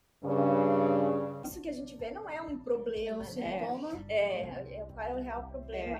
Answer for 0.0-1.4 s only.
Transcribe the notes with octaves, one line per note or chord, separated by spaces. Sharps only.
G2 C#3